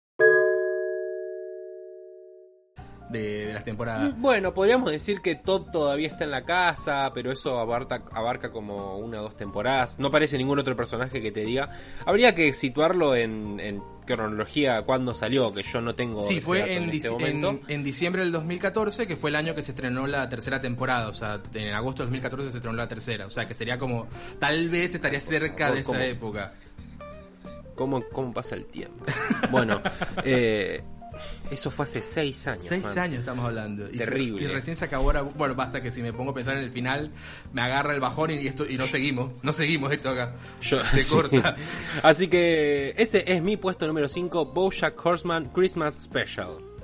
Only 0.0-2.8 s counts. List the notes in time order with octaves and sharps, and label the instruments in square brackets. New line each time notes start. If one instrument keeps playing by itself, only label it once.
[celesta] F#4 A4 D#5 G#6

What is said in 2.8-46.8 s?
de, de las temporadas. Bueno, podríamos decir que Todd todavía está en la casa, pero eso abarca, abarca como una o dos temporadas. No aparece ningún otro personaje que te diga. Habría que situarlo en, en cronología cuando salió, que yo no tengo. Sí, ese fue dato en, este en, en diciembre del 2014, que fue el año que se estrenó la tercera temporada. O sea, en agosto del 2014 se estrenó la tercera. O sea, que sería como. Tal vez estaría cerca de esa época. ¿Cómo, ¿Cómo pasa el tiempo? bueno, eh, eso fue hace seis años. Seis man. años estamos hablando. Y se- Terrible. y recién se acabó ahora. Bueno, basta que si me pongo a pensar en el final, me agarra el bajón y esto y no seguimos. No seguimos esto acá. Yo- se sí. corta. Así que ese es mi puesto número 5, Bojack Horseman Christmas Special.